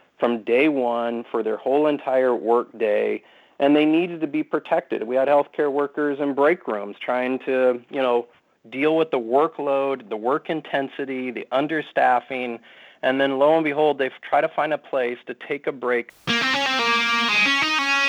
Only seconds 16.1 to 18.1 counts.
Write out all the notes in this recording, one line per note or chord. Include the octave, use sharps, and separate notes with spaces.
A#3
C4
C#4
C4
A#3
G#3
C#4
D#4
C#4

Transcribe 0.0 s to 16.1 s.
from day one for their whole entire work day and they needed to be protected. We had healthcare workers in break rooms trying to you know deal with the workload the work intensity the understaffing and then lo and behold they try to find a place to take a break